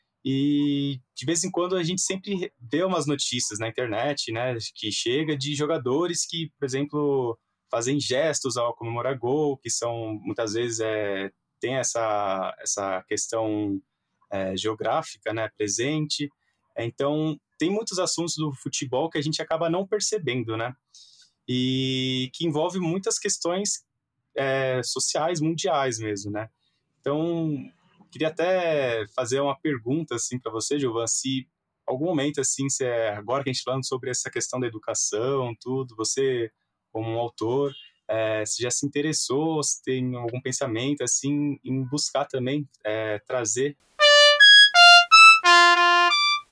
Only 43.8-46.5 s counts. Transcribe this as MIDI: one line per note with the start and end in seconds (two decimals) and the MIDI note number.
44.01 44.35 74
44.40 44.65 92
44.75 44.98 77
45.13 45.33 88
45.45 45.71 65
45.76 46.06 65
46.10 46.35 86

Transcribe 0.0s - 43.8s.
E de vez em quando a gente sempre vê umas notícias na internet, né, que chega de jogadores que, por exemplo, fazem gestos ao comemorar gol, que são muitas vezes é, tem essa, essa questão é, geográfica né, presente. Então, tem muitos assuntos do futebol que a gente acaba não percebendo, né? E que envolve muitas questões é, sociais, mundiais mesmo, né? Então, queria até fazer uma pergunta, assim, para você, Gilvan, se algum momento, assim, se é, agora que a gente tá falando sobre essa questão da educação, tudo, você como um autor, é, se já se interessou, se tem algum pensamento assim em buscar também é, trazer